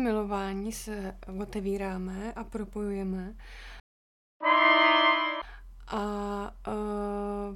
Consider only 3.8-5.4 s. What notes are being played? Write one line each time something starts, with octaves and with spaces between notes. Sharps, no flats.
D#4 E4 D5 B5 C6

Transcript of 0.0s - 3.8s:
milování se otevíráme a propojujeme